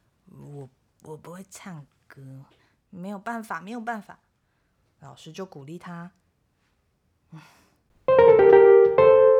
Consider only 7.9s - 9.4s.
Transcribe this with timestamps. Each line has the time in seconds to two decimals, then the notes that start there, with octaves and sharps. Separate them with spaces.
8.08 C5
8.19 A#4
8.28 A4
8.39 G4 A#4
8.53 G4 A#4
8.98 A4 C5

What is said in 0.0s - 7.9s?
我我不会唱歌，没有办法，没有办法。老师就鼓励他，嗯，